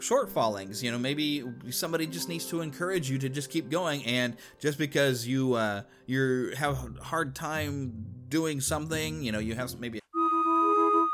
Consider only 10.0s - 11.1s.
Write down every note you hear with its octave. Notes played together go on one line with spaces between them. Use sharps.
E4 D#6
E4
E4
G#4
E4
E4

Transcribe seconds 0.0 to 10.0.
shortfallings. You know, maybe somebody just needs to encourage you to just keep going, and just because you uh, you have a hard time doing something, you know, you have maybe